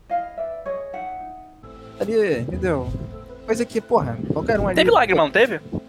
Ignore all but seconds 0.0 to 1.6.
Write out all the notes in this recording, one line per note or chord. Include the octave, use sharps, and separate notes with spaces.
E4 D#5 F5
B4 D5 E5
G#4 C#5 D#5
D#4 E5 F#5
D#4